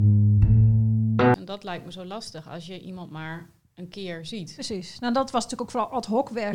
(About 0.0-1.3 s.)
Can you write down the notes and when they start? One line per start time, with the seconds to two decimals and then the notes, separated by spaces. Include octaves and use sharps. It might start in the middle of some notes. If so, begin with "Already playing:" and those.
Already playing: G#2
0.42 A2
1.19 B2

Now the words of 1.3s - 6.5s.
En dat lijkt me zo lastig als je iemand maar een keer ziet. precies. Nou, dat was natuurlijk ook vooral ad hoc werk.